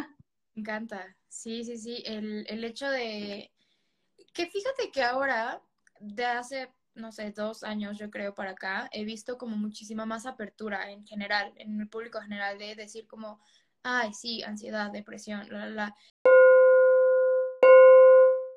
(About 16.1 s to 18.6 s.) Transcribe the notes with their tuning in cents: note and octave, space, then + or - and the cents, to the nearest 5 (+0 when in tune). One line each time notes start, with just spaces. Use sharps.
C5 -25
C5 -15